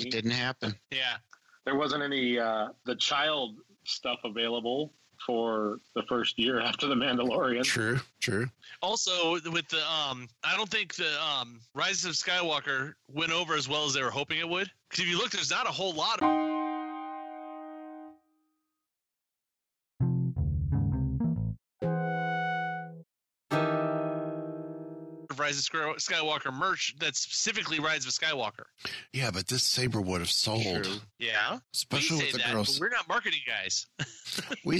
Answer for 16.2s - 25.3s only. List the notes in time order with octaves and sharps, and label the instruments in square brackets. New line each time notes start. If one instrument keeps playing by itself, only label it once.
[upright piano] D#4 F#5 G5 C6
[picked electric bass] C3 F3
F1 D2
D#2 G#2 C#3
C#2 C3
E3 A#3
A1
[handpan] E3 G#4 C5 [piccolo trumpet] F#5
[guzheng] D#3 E3 D#4 G4 A4